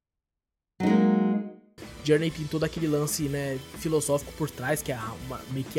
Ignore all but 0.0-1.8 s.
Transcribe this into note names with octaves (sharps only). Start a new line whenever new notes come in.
F#3 G#3 A#3 D#4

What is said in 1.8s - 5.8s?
Journey tem todo aquele lance, né, filosófico por trás, que é a alma, meio que